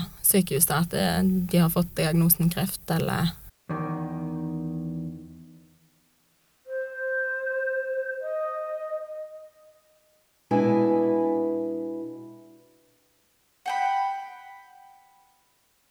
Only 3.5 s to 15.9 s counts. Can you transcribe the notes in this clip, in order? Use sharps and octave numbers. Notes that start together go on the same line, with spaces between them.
E2 D#3
C5
D#5
B2 G#3 D4 E4 B4 G#5
F#5 G5 B5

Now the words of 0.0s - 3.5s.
sykehuset at eh, de har fått diagnosen kreft eller